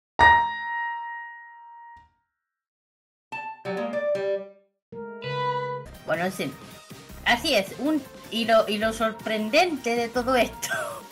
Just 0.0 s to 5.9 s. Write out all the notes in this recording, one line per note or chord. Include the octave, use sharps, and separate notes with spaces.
A#5 A#6
A5
F#3 G3
G#3 A#3
D5
G3
G#3 A3 A#4
C#3 B4 B5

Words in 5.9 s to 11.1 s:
Bueno, en fin. Así es, un y lo, y lo sorprendente de todo esto,